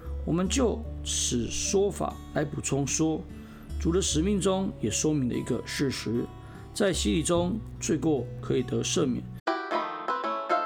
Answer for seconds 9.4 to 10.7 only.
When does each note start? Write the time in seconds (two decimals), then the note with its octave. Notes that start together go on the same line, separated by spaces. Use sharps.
9.47 E4 F#4 G4 G5
9.71 D#3 F3 A3 D#4 B5
10.08 C4 B4
10.24 A3 C#4 E4
10.49 D#4 A4 C5 E5 F5